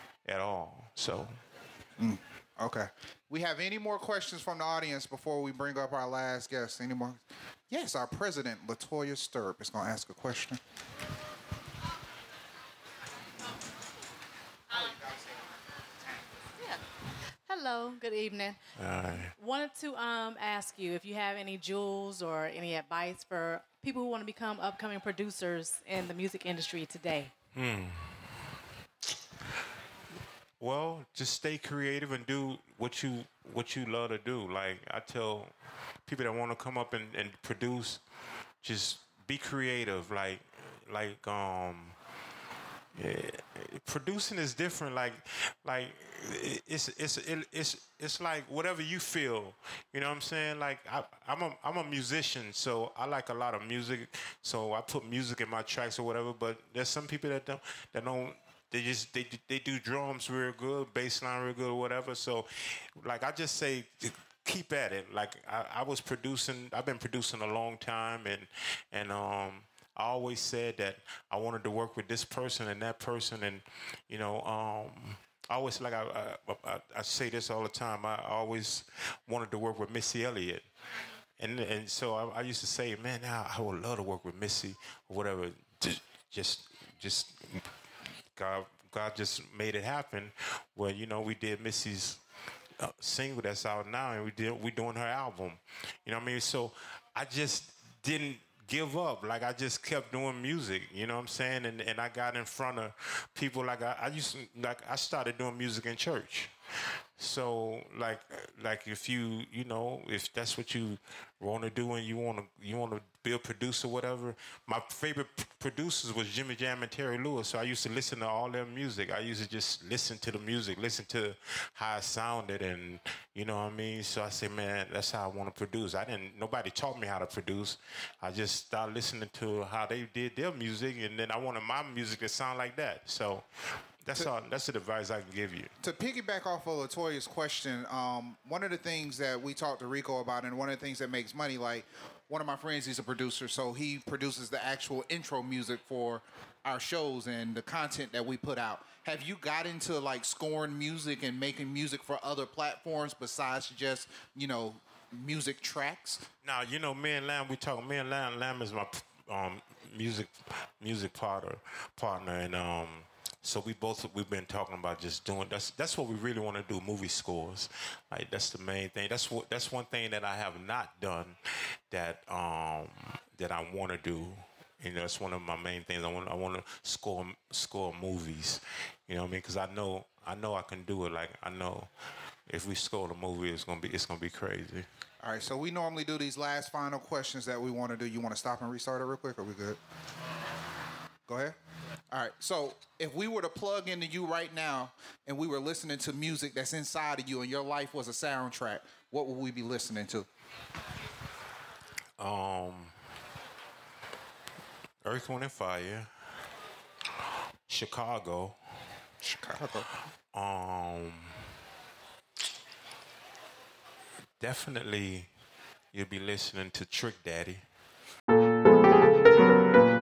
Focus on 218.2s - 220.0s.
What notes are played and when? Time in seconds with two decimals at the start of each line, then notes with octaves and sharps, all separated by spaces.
218.28 A#2 A4
218.65 F3 G#3 B3 A4
218.84 G4
218.92 G#4
219.02 C#3 A4
219.25 A#4
219.37 F#3 B3
219.49 A#4
219.74 A#2 B4